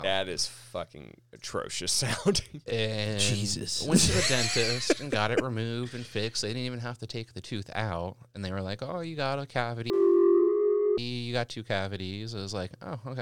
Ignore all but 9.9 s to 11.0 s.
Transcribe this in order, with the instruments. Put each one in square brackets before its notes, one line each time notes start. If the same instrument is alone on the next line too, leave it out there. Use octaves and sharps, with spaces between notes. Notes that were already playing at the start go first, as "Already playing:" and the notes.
Already playing: [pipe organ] F4 G4
F#4 G#4